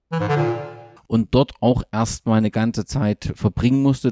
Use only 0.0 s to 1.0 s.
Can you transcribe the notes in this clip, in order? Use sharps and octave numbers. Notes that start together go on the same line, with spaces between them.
E3
G#2
D3
A#2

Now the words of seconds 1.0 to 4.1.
und dort auch erstmal eine ganze Zeit verbringen musste.